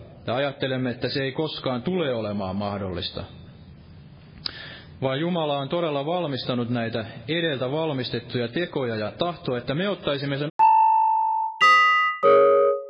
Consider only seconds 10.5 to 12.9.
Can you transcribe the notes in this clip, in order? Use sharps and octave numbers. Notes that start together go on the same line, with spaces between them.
A5 A#5
D#6 B6 F7
G#4 A#4 C#5 D#6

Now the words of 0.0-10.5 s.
ja ajattelemme, että se ei koskaan tule olemaan mahdollista. Vaan Jumala on todella valmistanut näitä edeltä valmistettuja tekoja ja tahtoa, että me ottaisimme sen